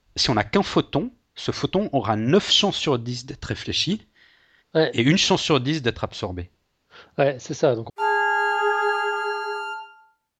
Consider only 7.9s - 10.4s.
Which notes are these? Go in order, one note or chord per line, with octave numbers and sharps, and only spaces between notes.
G#4 A5 F6